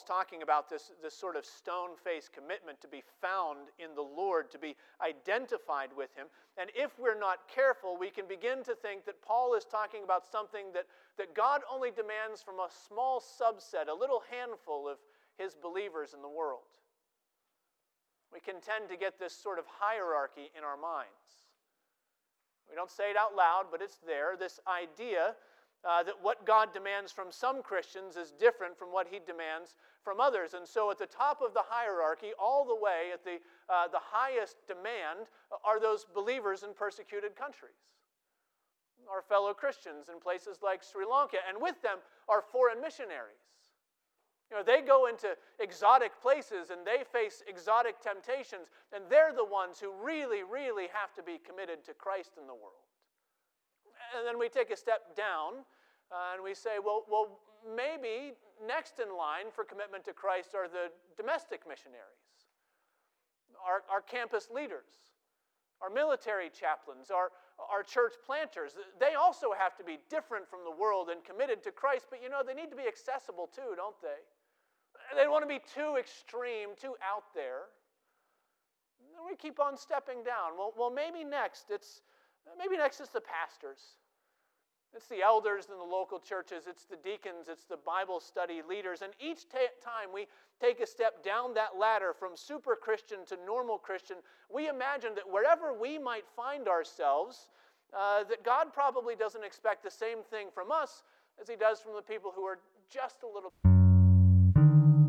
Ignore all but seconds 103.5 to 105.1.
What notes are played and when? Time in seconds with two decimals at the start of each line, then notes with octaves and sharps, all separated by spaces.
103.65 F#2
104.56 D3 D#3